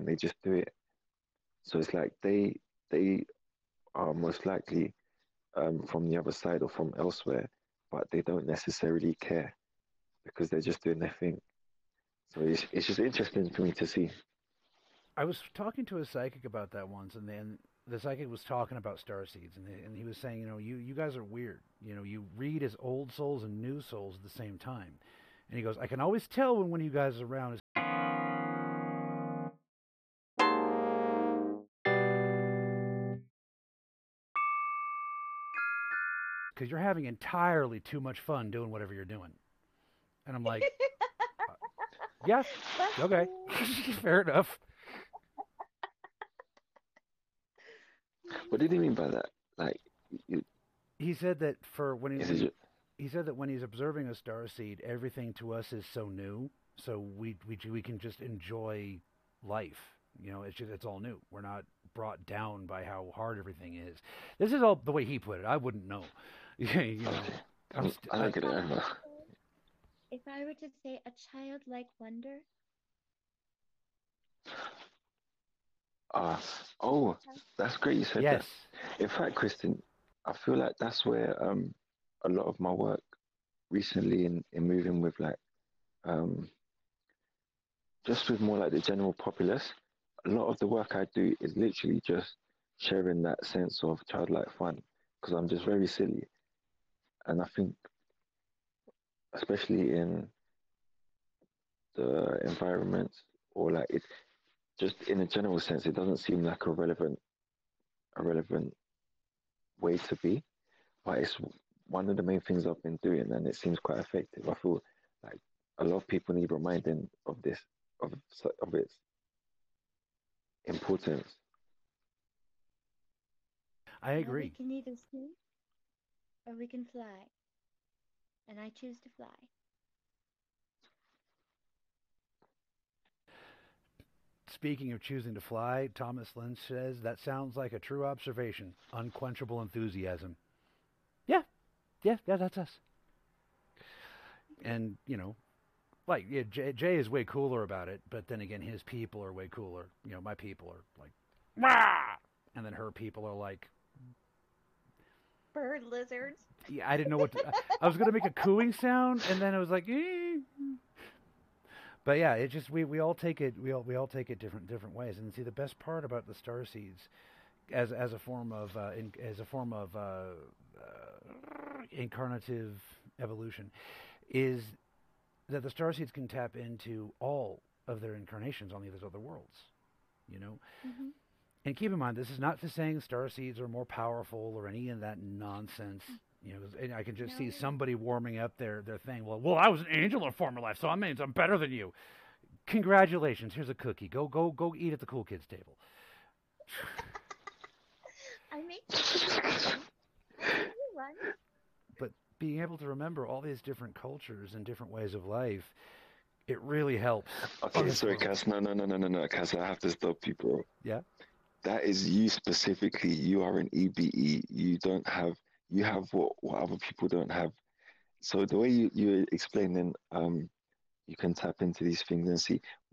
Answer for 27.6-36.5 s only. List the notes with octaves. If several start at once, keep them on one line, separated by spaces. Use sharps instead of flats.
D#3 F3 B3 C#4 F4
G#2 F#3 A#3 D#4 G4 G#4 A5 C6
B2 G3 B3 G4 A6 C7
D6 C#7 E7
F6 G#6 C7 D#7
F6 F#6 A6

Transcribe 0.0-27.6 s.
They just do it. So it's like they they are most likely um, from the other side or from elsewhere, but they don't necessarily care because they're just doing their thing. So it's, it's just interesting for me to see. I was talking to a psychic about that once, and then the psychic was talking about star seeds, and, they, and he was saying, you know, you, you guys are weird. You know, you read as old souls and new souls at the same time. And he goes, I can always tell when one of you guys is around is